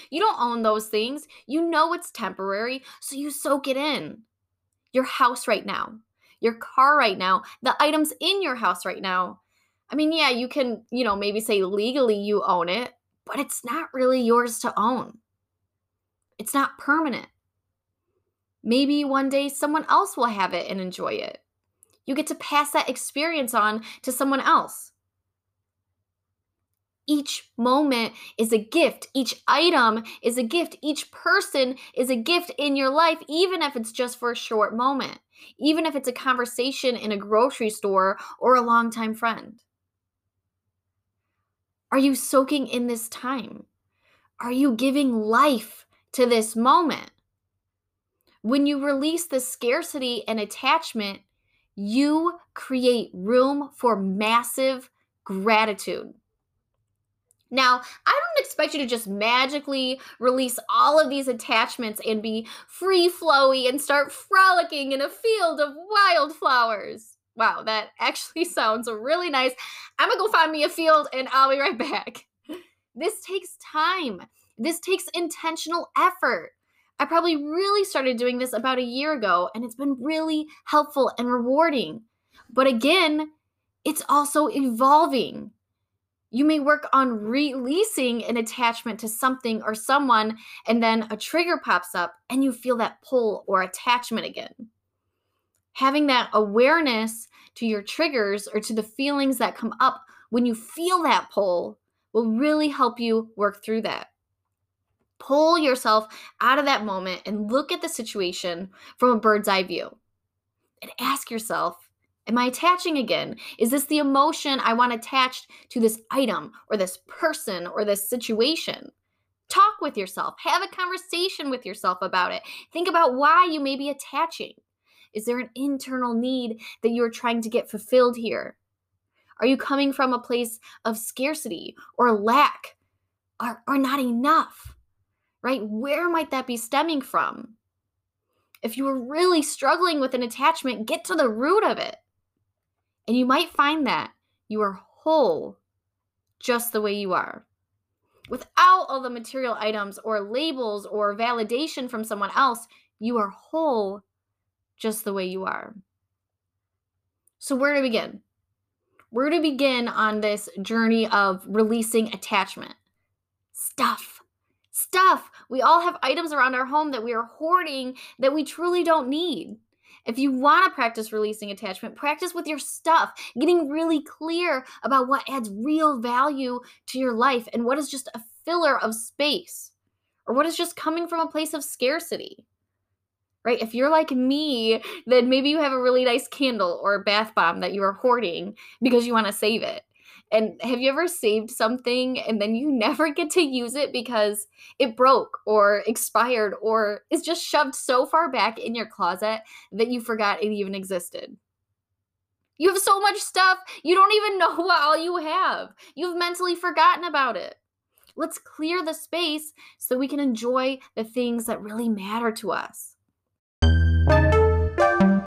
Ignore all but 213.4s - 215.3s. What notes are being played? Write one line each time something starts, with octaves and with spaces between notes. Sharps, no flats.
E2 G6
C#3 D#4 A5
A4
F4 D5 G5
G3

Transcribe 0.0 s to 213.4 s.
You don't own those things. You know it's temporary, so you soak it in. Your house right now, your car right now, the items in your house right now. I mean, yeah, you can, you know, maybe say legally you own it, but it's not really yours to own. It's not permanent. Maybe one day someone else will have it and enjoy it. You get to pass that experience on to someone else. Each moment is a gift. Each item is a gift. Each person is a gift in your life, even if it's just for a short moment, even if it's a conversation in a grocery store or a longtime friend. Are you soaking in this time? Are you giving life to this moment? When you release the scarcity and attachment, you create room for massive gratitude. Now, I don't expect you to just magically release all of these attachments and be free flowy and start frolicking in a field of wildflowers. Wow, that actually sounds really nice. I'm gonna go find me a field and I'll be right back. This takes time, this takes intentional effort. I probably really started doing this about a year ago, and it's been really helpful and rewarding. But again, it's also evolving. You may work on releasing an attachment to something or someone, and then a trigger pops up and you feel that pull or attachment again. Having that awareness to your triggers or to the feelings that come up when you feel that pull will really help you work through that. Pull yourself out of that moment and look at the situation from a bird's eye view. And ask yourself Am I attaching again? Is this the emotion I want attached to this item or this person or this situation? Talk with yourself. Have a conversation with yourself about it. Think about why you may be attaching. Is there an internal need that you're trying to get fulfilled here? Are you coming from a place of scarcity or lack or, or not enough? Right? Where might that be stemming from? If you are really struggling with an attachment, get to the root of it. And you might find that you are whole just the way you are. Without all the material items or labels or validation from someone else, you are whole just the way you are. So, where to begin? Where to begin on this journey of releasing attachment? Stuff. Stuff. We all have items around our home that we are hoarding that we truly don't need. If you want to practice releasing attachment, practice with your stuff, getting really clear about what adds real value to your life and what is just a filler of space or what is just coming from a place of scarcity. Right? If you're like me, then maybe you have a really nice candle or a bath bomb that you are hoarding because you want to save it. And have you ever saved something and then you never get to use it because it broke or expired or is just shoved so far back in your closet that you forgot it even existed? You have so much stuff, you don't even know what all you have. You've mentally forgotten about it. Let's clear the space so we can enjoy the things that really matter to us